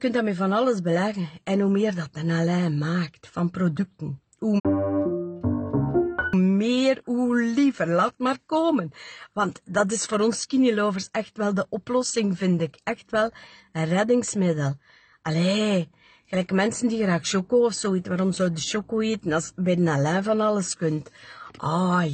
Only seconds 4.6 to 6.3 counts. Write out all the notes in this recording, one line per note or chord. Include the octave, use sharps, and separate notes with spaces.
G2
F3
G1
C#2
F4
F#6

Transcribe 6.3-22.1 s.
meer, hoe liever. Laat maar komen. Want dat is voor ons skinny lovers echt wel de oplossing, vind ik. Echt wel een reddingsmiddel. Allee, gelijk mensen die graag choco of zoiets. Waarom zou de choco eten als je bij een van alles kunt? Ah oh,